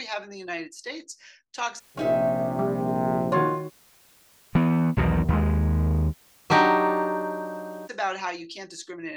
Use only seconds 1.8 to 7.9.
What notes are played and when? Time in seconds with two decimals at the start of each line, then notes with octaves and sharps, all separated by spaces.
1.97 A#1 C3 C#4 D#4 E5
2.59 G3
3.32 D#3 F4 F#4 C#5
4.55 E3 B3
4.97 B1 E2 B2 D#3
5.29 D#2 G#3
6.50 F#3 D4 D#4 G4